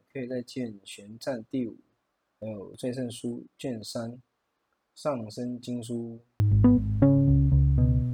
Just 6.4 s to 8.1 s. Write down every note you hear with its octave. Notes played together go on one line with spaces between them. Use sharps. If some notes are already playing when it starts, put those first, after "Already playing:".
Already playing: G#2
G#1
B3
G#1
C#3 C#4
C#2
C#2
B2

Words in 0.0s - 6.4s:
可以再见玄赞第五。还有《最胜书》卷三，《上生经书》